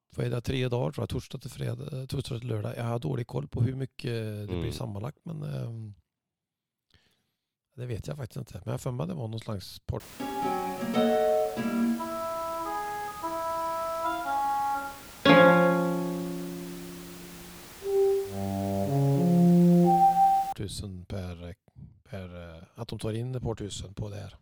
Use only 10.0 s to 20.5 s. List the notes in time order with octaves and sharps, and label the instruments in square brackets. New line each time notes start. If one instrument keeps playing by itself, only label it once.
[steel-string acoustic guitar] C#4 G4
F#3 C#4 G5
F#3 A#3
A4 C#5 D#5 F#5
G3 A#3 E4
[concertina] E4
G#4
E4
F5
C#4
[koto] F3 C#4
[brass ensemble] G4
G2
C#3
F3
G5